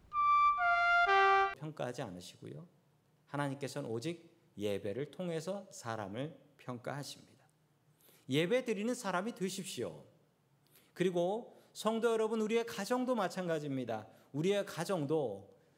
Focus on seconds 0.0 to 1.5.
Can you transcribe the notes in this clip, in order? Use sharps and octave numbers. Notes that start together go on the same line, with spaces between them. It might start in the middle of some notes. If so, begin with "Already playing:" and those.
D6
F5
G4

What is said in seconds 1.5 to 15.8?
평가하지 않으시고요. 하나님께서는 오직 예배를 통해서 사람을 평가하십니다. 예배 드리는 사람이 되십시오. 그리고 성도 여러분, 우리의 가정도 마찬가지입니다. 우리의 가정도